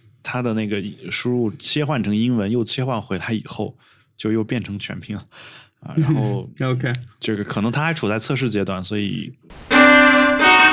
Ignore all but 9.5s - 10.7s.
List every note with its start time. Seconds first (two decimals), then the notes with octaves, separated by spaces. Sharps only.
9.71 C4 D4
10.39 D#4 F#4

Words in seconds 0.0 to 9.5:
它的那个输入切换成英文又切换回来以后，就又变成全拼了 啊，然后 OK，这个可能它还处在测试阶段，所以